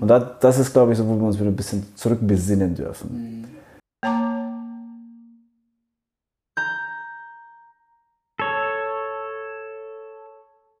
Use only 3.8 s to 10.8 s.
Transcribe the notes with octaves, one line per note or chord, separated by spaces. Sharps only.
A#3 C#5 A5 A#5 D6
A#5 G6
A4 C#5